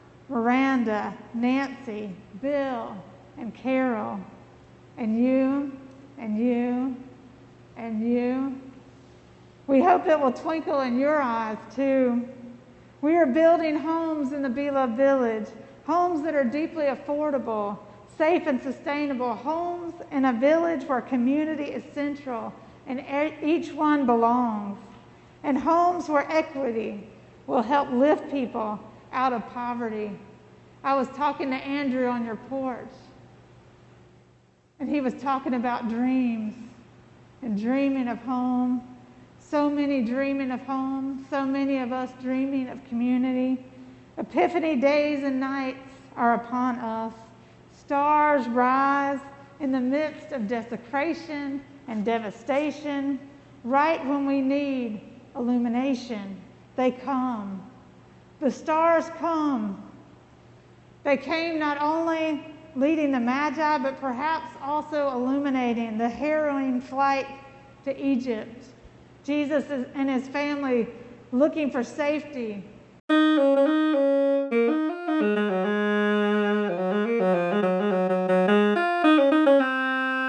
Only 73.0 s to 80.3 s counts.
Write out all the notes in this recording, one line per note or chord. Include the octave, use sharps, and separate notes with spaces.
D#4
C#4
C#4
D#4
C#4
A#3
D#4
F4
D#4
G#3
G#3
F#3
G#3
F3
F#3
G#3
A#3
F#3
F3
G#3
F#3
G#3
F#3
F#3
F#3
G#3
F4
D#4
C#4
D#4
C#4
C4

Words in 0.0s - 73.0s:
Miranda, Nancy, Bill, and Carol, and you, and you, and you. We hope it will twinkle in your eyes too. We are building homes in the Beloved Village, homes that are deeply affordable, safe and sustainable, homes in a village where community is central and each one belongs, and homes where equity will help lift people out of poverty. I was talking to Andrew on your porch, and he was talking about dreams and dreaming of home so many dreaming of home, so many of us dreaming of community. Epiphany days and nights are upon us. Stars rise in the midst of desecration and devastation. Right when we need illumination, they come. The stars come. They came not only leading the Magi, but perhaps also illuminating the harrowing flight to Egypt Jesus and his family looking for safety,